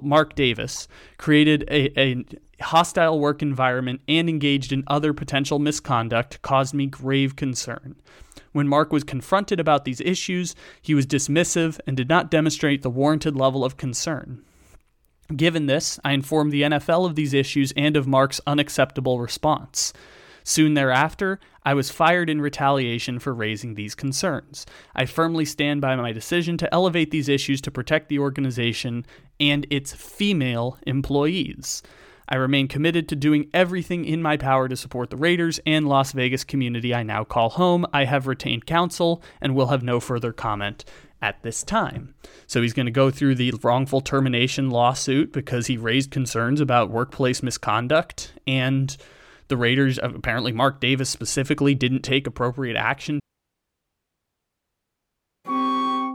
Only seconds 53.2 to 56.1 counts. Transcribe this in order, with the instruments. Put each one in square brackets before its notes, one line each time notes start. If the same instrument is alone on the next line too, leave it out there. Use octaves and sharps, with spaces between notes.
[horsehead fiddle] C4 [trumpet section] G4 C#6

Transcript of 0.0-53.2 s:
Mark Davis created a, a hostile work environment and engaged in other potential misconduct caused me grave concern. When Mark was confronted about these issues, he was dismissive and did not demonstrate the warranted level of concern. Given this, I informed the NFL of these issues and of Mark's unacceptable response. Soon thereafter, I was fired in retaliation for raising these concerns. I firmly stand by my decision to elevate these issues to protect the organization and its female employees. I remain committed to doing everything in my power to support the Raiders and Las Vegas community I now call home. I have retained counsel and will have no further comment at this time. So he's going to go through the wrongful termination lawsuit because he raised concerns about workplace misconduct and the Raiders, uh, apparently Mark Davis specifically, didn't take appropriate action